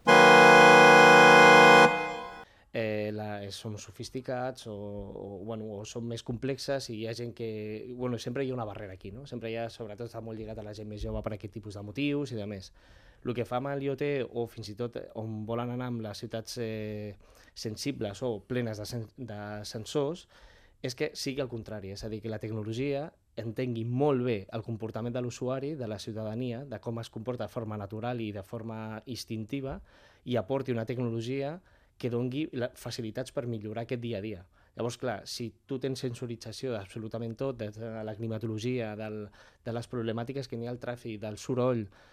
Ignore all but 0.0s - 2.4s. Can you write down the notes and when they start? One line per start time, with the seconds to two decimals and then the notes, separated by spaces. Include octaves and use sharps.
0.08 D#3 F#3 A#3 B4 G#5 C6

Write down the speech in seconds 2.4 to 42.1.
eh, la, som sofisticats o, o, bueno, o som més complexes i hi ha gent que... Bueno, sempre hi ha una barrera aquí, no? Sempre hi ha, sobretot, està molt lligat a la gent més jove per aquest tipus de motius i de més. El que fa amb l'IoT, o fins i tot on volen anar amb les ciutats eh, sensibles o plenes de, sen de sensors, és que sigui el contrari, és a dir, que la tecnologia entengui molt bé el comportament de l'usuari, de la ciutadania, de com es comporta de forma natural i de forma instintiva, i aporti una tecnologia que dongui facilitats per millorar aquest dia a dia. Llavors, clar, si tu tens sensorització d'absolutament tot, de la climatologia, del, de les problemàtiques que n'hi ha al tràfic, del soroll,